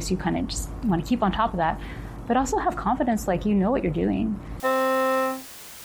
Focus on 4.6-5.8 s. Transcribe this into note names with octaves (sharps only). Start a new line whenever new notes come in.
C4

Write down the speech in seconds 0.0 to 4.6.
So you kind of just want to keep on top of that, but also have confidence, like you know what you're doing.